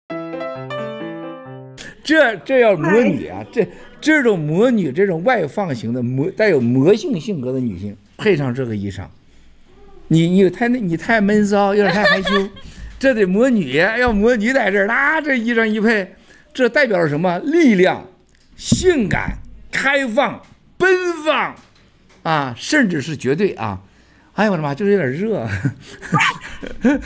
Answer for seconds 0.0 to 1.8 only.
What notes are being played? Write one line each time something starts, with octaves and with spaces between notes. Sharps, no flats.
E3 E5
C4
E5
C3
D5
A3
E3
C4
C3